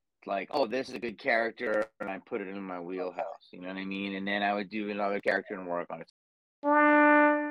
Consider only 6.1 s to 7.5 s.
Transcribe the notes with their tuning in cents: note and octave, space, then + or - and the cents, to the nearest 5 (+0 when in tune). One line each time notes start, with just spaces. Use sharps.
D4 +20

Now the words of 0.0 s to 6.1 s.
like, oh, this is a good character, and I put it in my wheelhouse. You know what I mean? And then I would do another character and work on it.